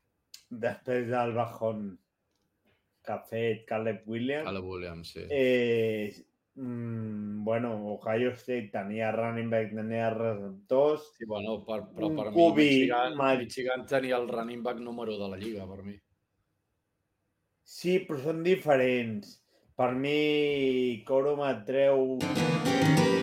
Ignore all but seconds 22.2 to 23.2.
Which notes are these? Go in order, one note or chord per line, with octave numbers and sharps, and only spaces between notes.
D3 C4 D#4
D3 E3 A#3 B3
C4 C#4 G4 G#4 B4 C5
D#3 C#4
A#3 G4 B4